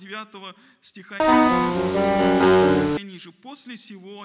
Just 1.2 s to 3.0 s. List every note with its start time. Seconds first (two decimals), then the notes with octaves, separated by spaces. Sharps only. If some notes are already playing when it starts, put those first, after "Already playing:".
Already playing: D#4
1.28 B3
1.51 F3
1.73 F#2
1.94 G3
2.17 F#2
2.39 F#2
2.61 D3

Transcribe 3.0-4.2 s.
и ниже. «После сего